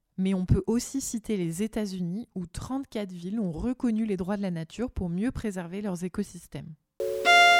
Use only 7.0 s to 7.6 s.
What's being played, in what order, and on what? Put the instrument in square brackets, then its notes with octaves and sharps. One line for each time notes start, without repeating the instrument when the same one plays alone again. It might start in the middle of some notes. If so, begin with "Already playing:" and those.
Already playing: [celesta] F#4 A4 C#5
[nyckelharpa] F5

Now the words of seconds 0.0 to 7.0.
Mais on peut aussi citer les États-Unis où 34 villes ont reconnu les droits de la nature pour mieux préserver leurs écosystèmes.